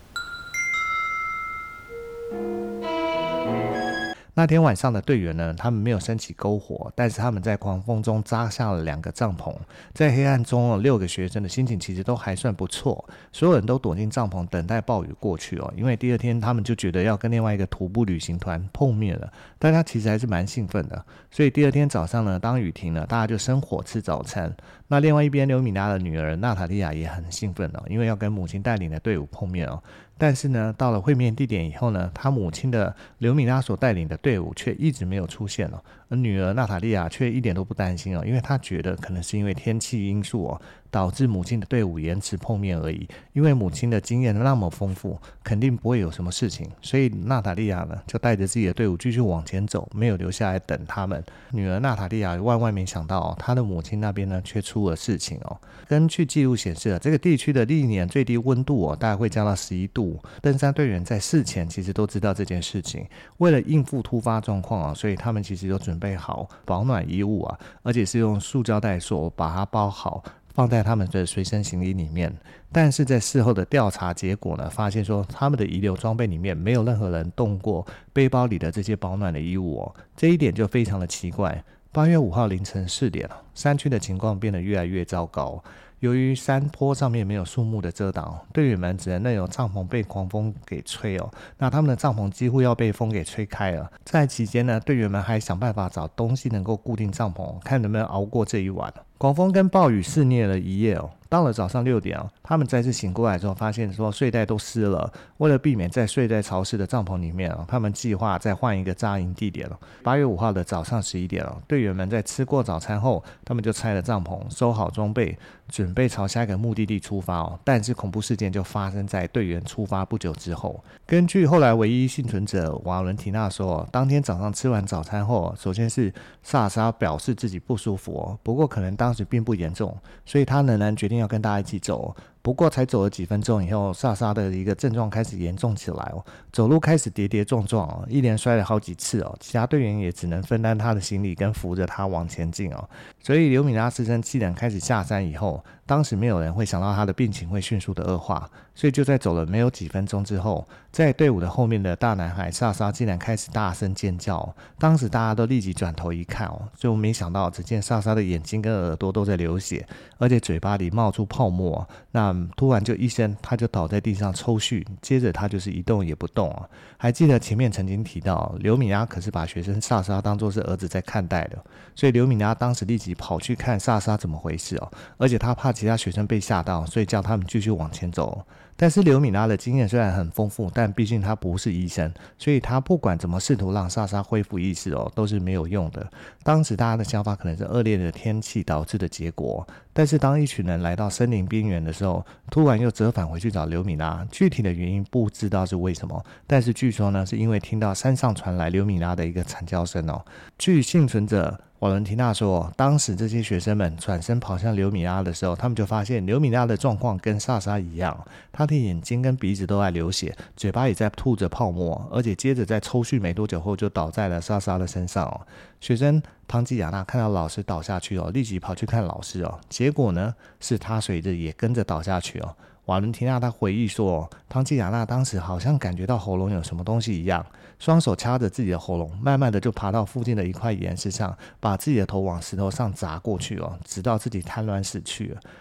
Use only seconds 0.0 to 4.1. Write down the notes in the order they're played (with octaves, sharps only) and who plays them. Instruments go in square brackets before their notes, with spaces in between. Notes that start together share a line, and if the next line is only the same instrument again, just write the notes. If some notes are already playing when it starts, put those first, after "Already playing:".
[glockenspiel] F6
C7
E6
[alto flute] A#4
[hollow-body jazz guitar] G#2 F4
[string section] E4
[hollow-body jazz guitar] E2 [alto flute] B4
[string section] A#2 [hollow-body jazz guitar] E4 G#4 C5 [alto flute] F#5
[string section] G#6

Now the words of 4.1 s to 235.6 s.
那天晚上的队员呢，他们没有升起篝火，但是他们在狂风中扎下了两个帐篷。在黑暗中，六个学生的心情其实都还算不错，所有人都躲进帐篷等待暴雨过去哦。因为第二天他们就觉得要跟另外一个徒步旅行团碰面了，大家其实还是蛮兴奋的。所以第二天早上呢，当雨停了，大家就生火吃早餐。那另外一边，刘米拉的女儿娜塔莉亚也很兴奋哦，因为要跟母亲带领的队伍碰面哦。但是呢，到了会面地点以后呢，她母亲的刘米拉所带领的队伍却一直没有出现哦，而女儿娜塔莉亚却一点都不担心哦，因为她觉得可能是因为天气因素哦。导致母亲的队伍延迟碰面而已，因为母亲的经验那么丰富，肯定不会有什么事情。所以娜塔莉亚呢，就带着自己的队伍继续往前走，没有留下来等他们。女儿娜塔莉亚万万没想到哦，她的母亲那边呢却出了事情哦。根据记录显示，这个地区的历年最低温度哦，大概会降到十一度。登山队员在事前其实都知道这件事情，为了应付突发状况啊，所以他们其实都准备好保暖衣物啊，而且是用塑胶袋所把它包好。放在他们的随身行李里面，但是在事后的调查结果呢，发现说他们的遗留装备里面没有任何人动过背包里的这些保暖的衣物哦，这一点就非常的奇怪。八月五号凌晨四点，山区的情况变得越来越糟糕。由于山坡上面没有树木的遮挡，队员们只能任由帐篷被狂风给吹哦。那他们的帐篷几乎要被风给吹开了。在期间呢，队员们还想办法找东西能够固定帐篷，看能不能熬过这一晚。狂风跟暴雨肆虐了一夜哦，到了早上六点哦，他们再次醒过来之后，发现说睡袋都湿了。为了避免在睡袋潮湿的帐篷里面啊，他们计划再换一个扎营地点了。八月五号的早上十一点哦，队员们在吃过早餐后，他们就拆了帐篷，收好装备，准备朝下一个目的地出发哦。但是恐怖事件就发生在队员出发不久之后。根据后来唯一幸存者瓦伦提娜说，当天早上吃完早餐后，首先是萨莎表示自己不舒服，不过可能当时并不严重，所以他仍然决定要跟大家一起走。不过才走了几分钟以后，萨莎的一个症状开始严重起来哦，走路开始跌跌撞撞哦，一连摔了好几次哦。其他队员也只能分担他的行李跟扶着他往前进哦。所以刘米拉师生七人开始下山以后，当时没有人会想到他的病情会迅速的恶化，所以就在走了没有几分钟之后，在队伍的后面的大男孩萨莎竟然开始大声尖叫。当时大家都立即转头一看哦，就没想到只见萨莎的眼睛跟耳朵都在流血，而且嘴巴里冒冒出泡沫，那突然就一声，他就倒在地上抽搐，接着他就是一动也不动啊。还记得前面曾经提到，刘米拉可是把学生萨莎当作是儿子在看待的，所以刘米拉当时立即跑去看萨莎怎么回事哦，而且他怕其他学生被吓到，所以叫他们继续往前走。但是刘米拉的经验虽然很丰富，但毕竟他不是医生，所以他不管怎么试图让萨莎恢复意识哦，都是没有用的。当时大家的想法可能是恶劣的天气导致的结果。但是当一群人来到森林边缘的时候，突然又折返回去找刘米拉，具体的原因不知道是为什么。但是据说呢，是因为听到山上传来刘米拉的一个惨叫声哦。据幸存者。瓦伦提娜说：“当时这些学生们转身跑向刘米拉的时候，他们就发现刘米拉的状况跟萨莎一样，她的眼睛跟鼻子都在流血，嘴巴也在吐着泡沫，而且接着在抽搐没多久后就倒在了萨莎的身上。哦，学生汤吉亚娜看到老师倒下去哦，立即跑去看老师哦，结果呢是她随着也跟着倒下去哦。”瓦伦提娜她回忆说，汤吉亚娜当时好像感觉到喉咙有什么东西一样，双手掐着自己的喉咙，慢慢的就爬到附近的一块岩石上，把自己的头往石头上砸过去哦，直到自己瘫软死去了。